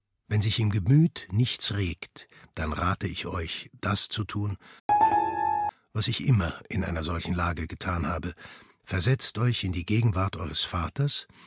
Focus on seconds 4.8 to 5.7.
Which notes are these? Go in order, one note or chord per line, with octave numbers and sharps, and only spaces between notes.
G#5
A5
G#5